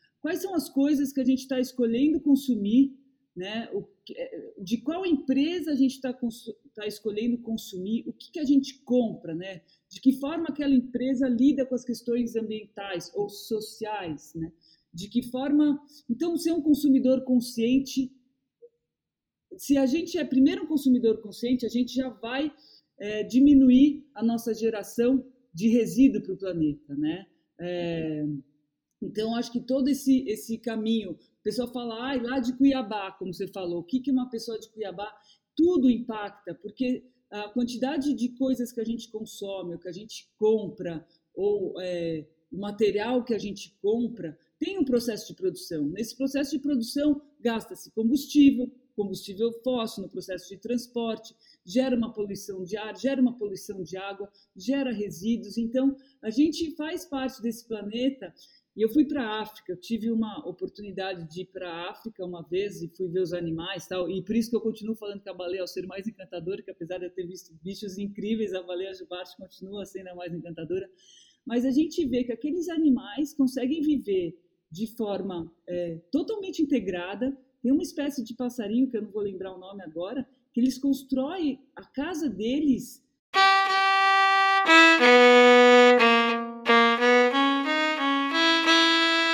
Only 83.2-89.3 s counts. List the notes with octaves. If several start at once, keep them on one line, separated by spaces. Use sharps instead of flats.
G4
G4
E4
B3
A#3
A#3
B3
C#4
D#4
C#4
E4
E4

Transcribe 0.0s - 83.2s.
Quais são as coisas que a gente está escolhendo consumir, né? O, é, de qual empresa a gente está tá escolhendo consumir, o que, que a gente compra, né? De que forma aquela empresa lida com as questões ambientais ou sociais, né? De que forma, então, ser um consumidor consciente se a gente é primeiro um consumidor consciente, a gente já vai é, diminuir a nossa geração de resíduo para o planeta, né? É, então, acho que todo esse, esse caminho, o pessoal fala, ah, lá de Cuiabá, como você falou, o que, que uma pessoa de Cuiabá, tudo impacta, porque a quantidade de coisas que a gente consome, o que a gente compra, ou é, o material que a gente compra, tem um processo de produção. Nesse processo de produção, gasta-se combustível, combustível fóssil no processo de transporte, gera uma poluição de ar, gera uma poluição de água, gera resíduos. Então, a gente faz parte desse planeta. E eu fui para a África, eu tive uma oportunidade de ir para a África uma vez e fui ver os animais tal. E por isso que eu continuo falando que a baleia é o ser mais encantador, que apesar de eu ter visto bichos incríveis, a baleia jubarte continua sendo a mais encantadora. Mas a gente vê que aqueles animais conseguem viver de forma é, totalmente integrada, tem uma espécie de passarinho, que eu não vou lembrar o nome agora, que eles constroem a casa deles